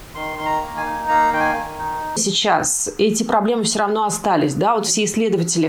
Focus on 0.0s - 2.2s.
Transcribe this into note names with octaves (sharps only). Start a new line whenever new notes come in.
D#3 C6
D#3 C6
A#5
A#3
G#5
D#4
A#3 A#5
D#3 G5
G#5
D#3
D#4